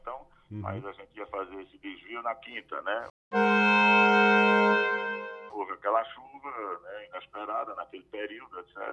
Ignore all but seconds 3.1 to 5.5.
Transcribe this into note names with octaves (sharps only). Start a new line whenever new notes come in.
G#3 A#4 C5 F#5